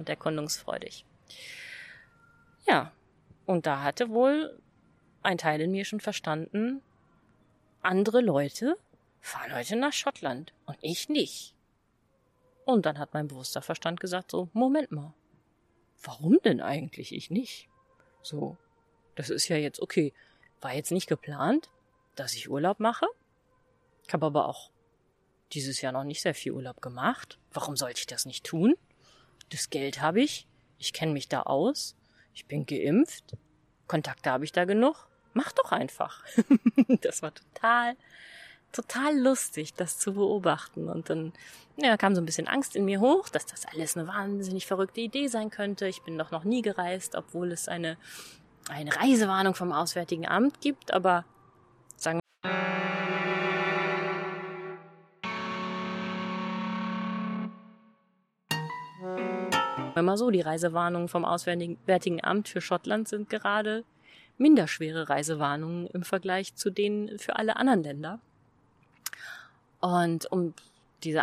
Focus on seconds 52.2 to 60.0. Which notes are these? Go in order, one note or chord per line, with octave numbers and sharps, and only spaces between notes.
E3 F#3 G3 F#4
F#3 A3
D#3 A#5
B5
F#3
G3 A#3 B3
A4 A#4 C5 G#5
C3 D#4 D5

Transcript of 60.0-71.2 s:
wir mal so, die Reisewarnungen vom Auswärtigen Amt für Schottland sind gerade minderschwere Reisewarnungen im Vergleich zu denen für alle anderen Länder. Und um diese